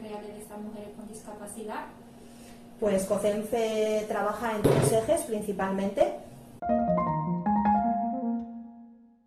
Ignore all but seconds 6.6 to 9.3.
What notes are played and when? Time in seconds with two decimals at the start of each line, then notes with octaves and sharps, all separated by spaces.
6.62 F5
6.69 A#3 D#5
6.78 F5
6.88 F3 D#5
6.97 C6
7.07 D#3 A#5
7.27 F3
7.46 G#3 G#5
7.56 A#5
7.64 G#3 G#5
7.74 F5
7.84 A#3
8.03 A#3
8.13 C4
8.22 A#3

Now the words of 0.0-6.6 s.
reales de estas mujeres con discapacidad? Pues COCENFE trabaja en tres ejes principalmente.